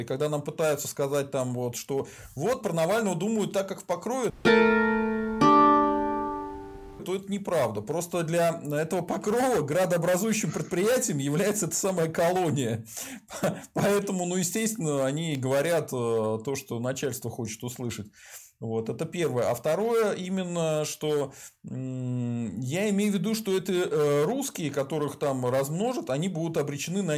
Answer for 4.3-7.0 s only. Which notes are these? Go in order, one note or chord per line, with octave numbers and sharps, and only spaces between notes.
A3 A#4 A5
D4 G4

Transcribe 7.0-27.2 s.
то это неправда. Просто для этого Покрова градообразующим предприятием является эта самая колония. Поэтому, ну, естественно, они говорят э, то, что начальство хочет услышать. Вот, это первое. А второе, именно, что я имею в виду, что это э, русские, которых там размножат, они будут обречены на